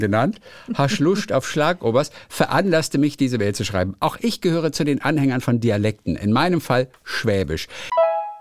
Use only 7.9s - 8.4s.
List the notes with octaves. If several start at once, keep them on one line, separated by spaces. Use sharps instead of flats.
B5
E5
G#5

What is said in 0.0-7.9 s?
genannt, Haschluscht auf Schlagobers, veranlasste mich, diese Mail zu schreiben. Auch ich gehöre zu den Anhängern von Dialekten, in meinem Fall Schwäbisch.